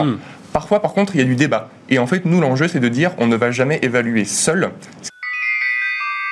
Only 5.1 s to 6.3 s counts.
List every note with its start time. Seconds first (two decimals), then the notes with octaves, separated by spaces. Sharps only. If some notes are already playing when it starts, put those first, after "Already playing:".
Already playing: F#6
5.23 D#6 B6 C#7
5.33 D#7
5.42 D#6 C7 D7
5.61 G6 B6 C#7
5.82 G6
6.00 D6